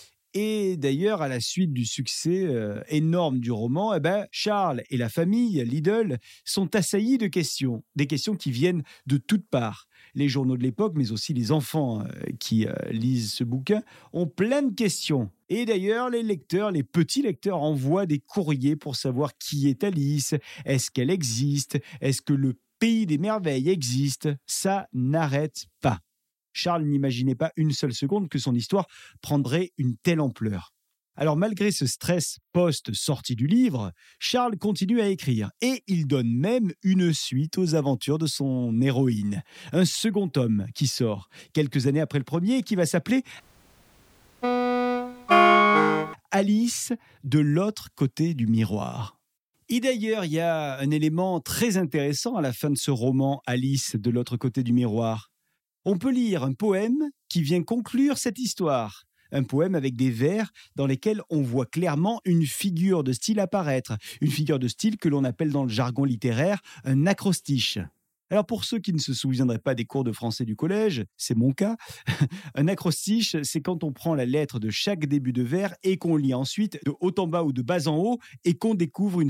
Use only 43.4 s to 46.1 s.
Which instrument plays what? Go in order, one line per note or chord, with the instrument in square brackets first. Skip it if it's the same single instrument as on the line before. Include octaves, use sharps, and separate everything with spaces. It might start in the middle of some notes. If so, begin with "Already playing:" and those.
[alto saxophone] B3
[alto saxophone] G#3 [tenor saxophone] F4 [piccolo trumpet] C#6
[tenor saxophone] D#3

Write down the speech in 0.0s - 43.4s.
et d'ailleurs, à la suite du succès euh, énorme du roman, eh ben, Charles et la famille Lidl sont assaillis de questions, des questions qui viennent de toutes parts. Les journaux de l'époque, mais aussi les enfants euh, qui euh, lisent ce bouquin, ont plein de questions. Et d'ailleurs, les lecteurs, les petits lecteurs envoient des courriers pour savoir qui est Alice, est-ce qu'elle existe, est-ce que le pays des merveilles existe? Ça n'arrête pas. Charles n'imaginait pas une seule seconde que son histoire prendrait une telle ampleur. Alors malgré ce stress post-sortie du livre, Charles continue à écrire et il donne même une suite aux aventures de son héroïne. Un second tome qui sort quelques années après le premier et qui va s'appeler